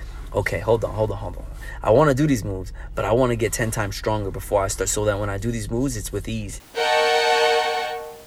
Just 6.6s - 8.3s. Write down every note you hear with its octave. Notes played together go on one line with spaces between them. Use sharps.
A#4 D#5 F#5 G5 A5 C#6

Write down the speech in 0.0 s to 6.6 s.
okay, hold on, hold on, hold on. I want to do these moves, but I want to get 10 times stronger before I start so that when I do these moves, it's with ease.